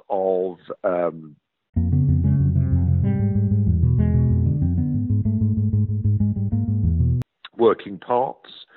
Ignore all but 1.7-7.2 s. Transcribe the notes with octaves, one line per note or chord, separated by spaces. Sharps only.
F2 A#3
C#3 B3
F2 B3
C#3 G#3
F2 F#3
C3
F2
C3
G#2 G3
G#2
G#2
G#2
E2
B2
E2 G#3
B2
F2
D3
F2 C4
D3 B3
G#2
G#2
G#2 A3
G#2
G#2
G#2
G#2
G#2
G#2 G#3
G#2 G3
G#2 A#3
G#2
E2
B2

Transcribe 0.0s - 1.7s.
of um,